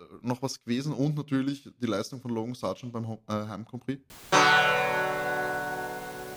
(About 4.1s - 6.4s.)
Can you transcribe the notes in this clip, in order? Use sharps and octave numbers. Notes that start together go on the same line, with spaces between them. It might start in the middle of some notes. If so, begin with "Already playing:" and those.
B2 D3 F#3